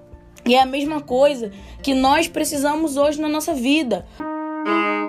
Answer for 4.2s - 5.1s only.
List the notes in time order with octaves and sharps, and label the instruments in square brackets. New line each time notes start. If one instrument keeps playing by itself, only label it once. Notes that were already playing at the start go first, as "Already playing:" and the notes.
Already playing: [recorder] D#4
[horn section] G#3 [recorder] E4
[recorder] D#4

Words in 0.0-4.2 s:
E é a mesma coisa que nós precisamos hoje na nossa vida.